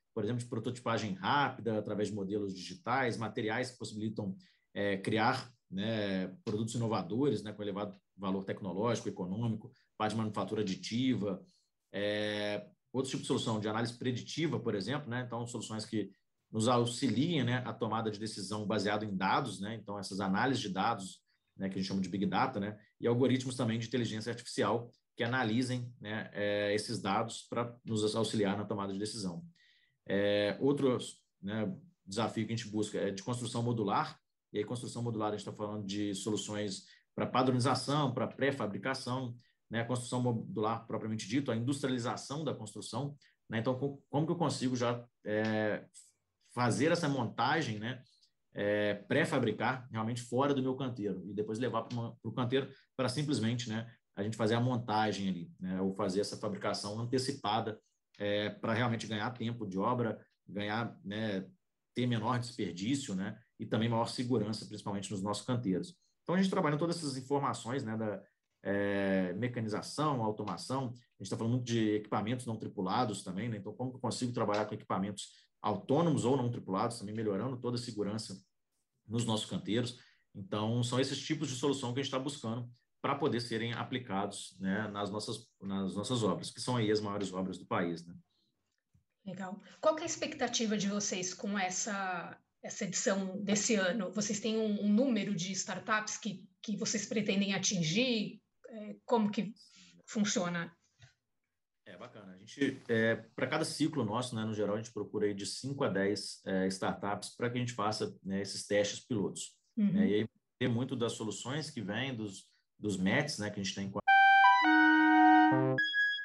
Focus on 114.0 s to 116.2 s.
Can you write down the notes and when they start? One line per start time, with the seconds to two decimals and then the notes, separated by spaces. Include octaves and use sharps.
114.08 G5
114.44 B5
114.64 D#4 F#5
115.52 C3
115.78 G#6